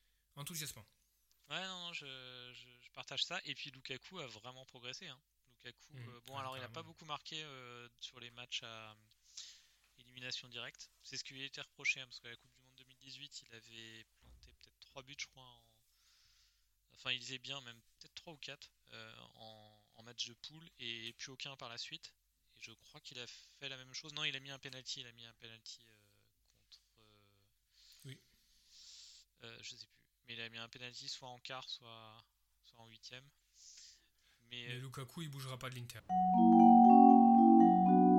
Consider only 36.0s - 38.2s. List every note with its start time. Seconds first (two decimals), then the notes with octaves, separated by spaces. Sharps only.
36.09 F#3 F#5
36.34 A#3 E4
36.53 G5
36.59 A#3 F#5
36.85 F#4 G5
36.90 C#4
37.10 A#3 G5
37.35 C#4 E4
37.60 F#3 F#5
37.86 B3 D4 F#4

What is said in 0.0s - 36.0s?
enthousiasmant. Ouais, non, non je, je, partage ça. Et puis Lukaku a vraiment progressé. Hein. Lukaku, mmh. euh, bon, alors il n'a pas beaucoup marqué euh, sur les matchs à euh, élimination directe. C'est ce qui lui a été reproché, hein, parce qu'à la Coupe du Monde 2018, il avait planté peut-être 3 buts, je crois. En... Enfin, il disait bien, même peut-être 3 ou 4 en, en, match de poule, et plus aucun par la suite. Et je crois qu'il a fait la même chose. Non, il a mis un penalty. Il a mis un penalty. Oui. Euh, je sais plus. Mais il a mis un penalty soit en quart, soit, soit en huitième. Mais, mais euh, Lukaku, il bougera pas de l'Inter.